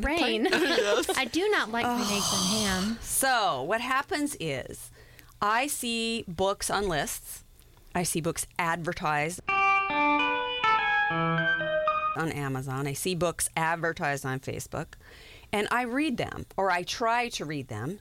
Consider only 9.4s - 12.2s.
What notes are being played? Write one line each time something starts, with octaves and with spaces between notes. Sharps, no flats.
G4
D4
B4
A4
G#5
E3
G6
D#5
D#6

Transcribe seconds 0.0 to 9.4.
on the rain. plane. I do not like green eggs and ham. So, what happens is I see books on lists. I see books advertised